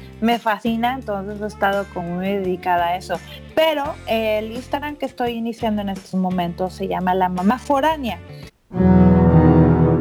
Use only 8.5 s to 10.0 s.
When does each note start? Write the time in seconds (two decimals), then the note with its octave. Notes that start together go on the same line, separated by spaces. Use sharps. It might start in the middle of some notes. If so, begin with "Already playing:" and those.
8.74 E2 B2 F#3
9.29 D#3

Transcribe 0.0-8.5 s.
me fascina, entonces he estado como muy dedicada a eso. Pero eh, el Instagram que estoy iniciando en estos momentos se llama La Mamá Foránea.